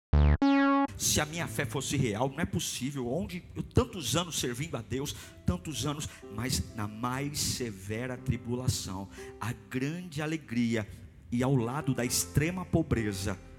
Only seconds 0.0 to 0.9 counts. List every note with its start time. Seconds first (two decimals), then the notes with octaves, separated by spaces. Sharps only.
0.13 D2
0.42 C#4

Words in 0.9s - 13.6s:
Se a minha fé fosse real, não é possível. Onde eu tantos anos servindo a Deus, tantos anos, mas na mais severa tribulação, a grande alegria e ao lado da extrema pobreza,